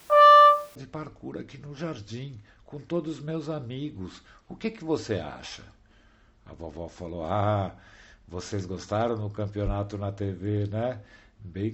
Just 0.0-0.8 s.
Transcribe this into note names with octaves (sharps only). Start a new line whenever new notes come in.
D5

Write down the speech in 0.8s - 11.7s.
de parkour aqui no jardim, com todos os meus amigos. O que, que você acha? A vovó falou: Ah, vocês gostaram no campeonato na TV, né? Bem